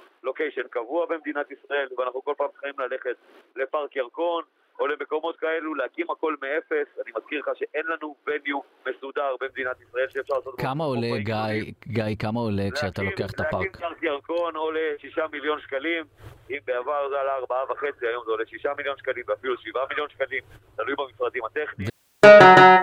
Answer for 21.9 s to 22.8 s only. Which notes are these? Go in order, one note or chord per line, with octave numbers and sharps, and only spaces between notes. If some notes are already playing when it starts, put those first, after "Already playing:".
G#3
F#3
F#3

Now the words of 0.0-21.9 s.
לוקיישן קבוע במדינת ישראל ואנחנו כל פעם צריכים ללכת לפארק ירקון או למקומות כאלו, להקים הכל מאפס. אני מזכיר לך שאין לנו venue מסודר במדינת ישראל שאפשר לעשות... כמה עולה, מופעים גיא, גדולים. גיא, כמה עולה כשאתה להקים- לוקח את להקים הפארק? פארק ירקון עולה שישה מיליון שקלים, אם בעבר זה עלה ארבעה וחצי, היום זה עולה שישה מיליון שקלים ואפילו שבעה מיליון שקלים, תלוי במפרטים הטכניים.